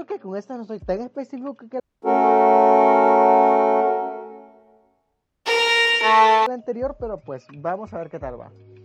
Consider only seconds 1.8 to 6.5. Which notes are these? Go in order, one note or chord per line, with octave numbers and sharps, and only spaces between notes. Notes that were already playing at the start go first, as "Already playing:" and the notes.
A3 C#4 F#4 A4 A#4
A#4
A3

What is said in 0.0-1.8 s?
que con esta no soy tan específico que